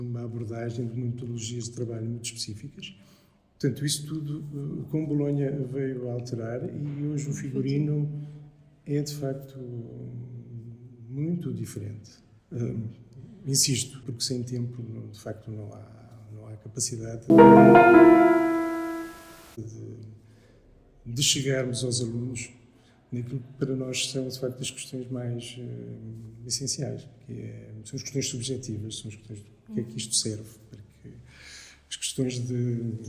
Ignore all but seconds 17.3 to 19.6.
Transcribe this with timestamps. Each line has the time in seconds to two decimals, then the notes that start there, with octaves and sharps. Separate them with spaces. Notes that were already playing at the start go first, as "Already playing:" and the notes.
Already playing: C3 D#3 G#3 B3 E4
17.38 A#4
17.57 F4
17.75 F4
17.94 E4